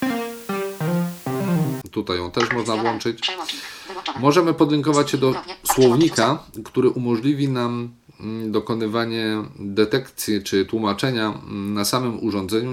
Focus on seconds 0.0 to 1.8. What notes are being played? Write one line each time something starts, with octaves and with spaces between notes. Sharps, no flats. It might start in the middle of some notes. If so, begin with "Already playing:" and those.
C4
A#3
G3
D#3
F3
C3
G3
F3
D#3
C3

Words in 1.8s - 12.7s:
Tutaj ją też można włączyć. Możemy podlinkować się do słownika, który umożliwi nam mm, dokonywanie detekcji czy tłumaczenia mm, na samym urządzeniu.